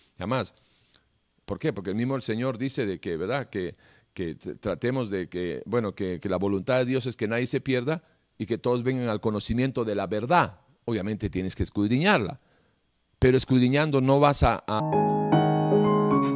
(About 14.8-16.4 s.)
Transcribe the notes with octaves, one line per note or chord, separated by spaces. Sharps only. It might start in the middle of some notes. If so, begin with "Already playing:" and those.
Already playing: D#3 A5
G#3 G#5
D#3 F#5
G#3
C6
C#3 C#6